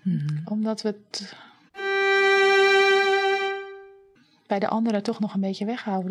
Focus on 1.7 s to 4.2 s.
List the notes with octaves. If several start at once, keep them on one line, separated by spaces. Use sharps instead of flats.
G4 G5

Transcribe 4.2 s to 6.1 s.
bij de anderen toch nog een beetje weghouden.